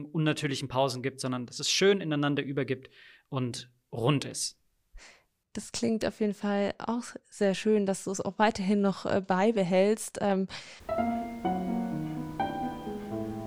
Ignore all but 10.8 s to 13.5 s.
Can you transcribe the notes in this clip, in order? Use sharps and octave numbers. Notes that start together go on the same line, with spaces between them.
E5
A#3 F5
A#3
F#3 F#5
A#3
D#3
B3
D4 G5
B3
G#3
A2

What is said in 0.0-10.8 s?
unnatürlichen Pausen gibt, sondern dass es schön ineinander übergibt und rund ist. Das klingt auf jeden Fall auch sehr schön, dass du es auch weiterhin noch äh, beibehältst. Ähm,